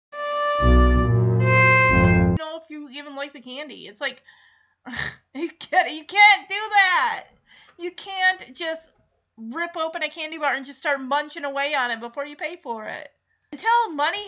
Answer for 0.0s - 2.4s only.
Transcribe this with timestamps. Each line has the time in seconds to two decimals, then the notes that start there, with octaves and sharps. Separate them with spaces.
0.16 D5
0.60 B1
0.98 F#2 A#2
1.43 C5
1.88 G#1 F2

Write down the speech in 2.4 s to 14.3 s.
know if you even like the candy? It's like you can't you can't do that. You can't just rip open a candy bar and just start munching away on it before you pay for it. Until money